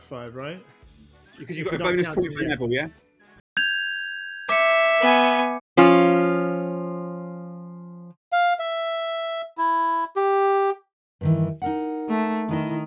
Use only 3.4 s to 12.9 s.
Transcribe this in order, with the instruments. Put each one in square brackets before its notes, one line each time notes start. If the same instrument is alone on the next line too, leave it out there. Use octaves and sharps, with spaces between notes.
[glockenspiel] G6 G#6 F7
[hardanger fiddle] E5 [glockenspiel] D6 C#7
[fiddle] B3 G#5
[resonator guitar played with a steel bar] F3 C#4 F4
[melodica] F5
E5
E4
G4
[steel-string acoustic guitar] G2 D#3 E3
D#4 A#4 F#5
[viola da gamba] A3
[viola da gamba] D#3 [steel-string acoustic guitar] E4 B4 D#5